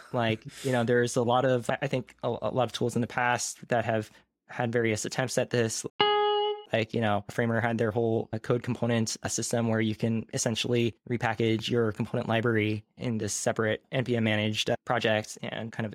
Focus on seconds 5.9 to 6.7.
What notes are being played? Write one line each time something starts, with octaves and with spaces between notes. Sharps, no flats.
G#4